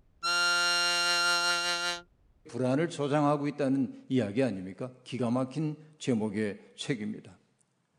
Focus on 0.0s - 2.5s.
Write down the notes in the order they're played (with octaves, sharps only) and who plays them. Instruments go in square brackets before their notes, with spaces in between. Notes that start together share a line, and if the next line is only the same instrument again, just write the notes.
[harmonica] F3 F6